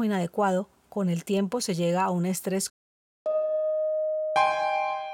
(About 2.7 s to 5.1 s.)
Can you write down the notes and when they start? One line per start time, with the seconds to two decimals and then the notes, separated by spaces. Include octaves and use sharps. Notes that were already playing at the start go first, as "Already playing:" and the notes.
3.26 D#5
4.36 G5 G#5 C6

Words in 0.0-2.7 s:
inadecuado, con el tiempo se llega a un estrés